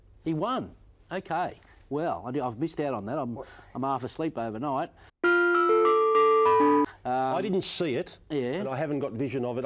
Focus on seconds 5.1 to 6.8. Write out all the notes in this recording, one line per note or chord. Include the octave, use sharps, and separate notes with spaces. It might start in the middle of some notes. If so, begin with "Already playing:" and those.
F4 F6
E6
A4
D6
A4 D6
B5
D4